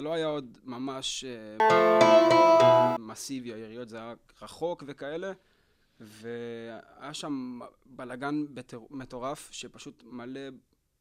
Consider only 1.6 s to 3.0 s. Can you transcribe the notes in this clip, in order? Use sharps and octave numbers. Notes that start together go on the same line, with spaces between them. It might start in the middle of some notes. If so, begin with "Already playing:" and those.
Already playing: A3
F3
E4
E4
B2